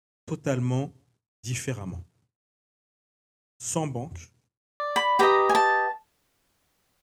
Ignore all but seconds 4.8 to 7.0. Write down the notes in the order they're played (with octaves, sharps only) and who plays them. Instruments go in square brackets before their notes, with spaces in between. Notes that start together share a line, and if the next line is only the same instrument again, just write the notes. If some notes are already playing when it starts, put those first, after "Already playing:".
Already playing: [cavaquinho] D5
B5
G4 B4 D#5 A#5
G#5
A5